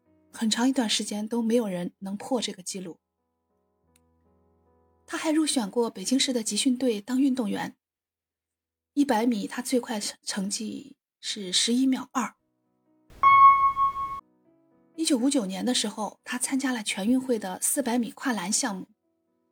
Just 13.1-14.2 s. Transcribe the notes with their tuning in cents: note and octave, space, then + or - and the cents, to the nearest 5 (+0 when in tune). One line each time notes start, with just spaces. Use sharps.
C#6 -15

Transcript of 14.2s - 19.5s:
一九五九年的时候，他参加了全运会的四百米跨栏项目，